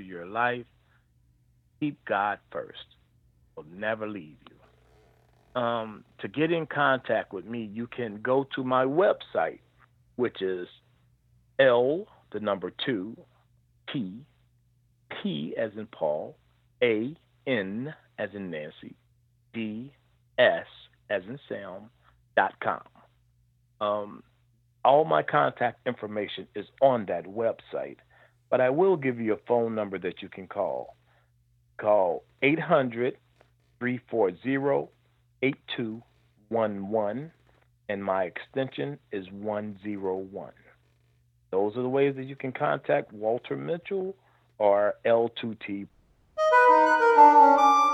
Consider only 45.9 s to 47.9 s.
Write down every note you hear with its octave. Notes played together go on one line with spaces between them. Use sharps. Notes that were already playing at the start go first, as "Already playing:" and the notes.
D#5
B4
D#4
F#6
A#4
D4
C#4
D6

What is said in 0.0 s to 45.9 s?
your life. Keep God first. Will never leave you. Um, to get in contact with me, you can go to my website, which is L, the number two, T, P as in Paul, A, N as in Nancy, D, S as in Sam, dot com. Um, all my contact information is on that website, but I will give you a phone number that you can call. Call 800 340 8211, and my extension is 101. Those are the ways that you can contact Walter Mitchell or L2T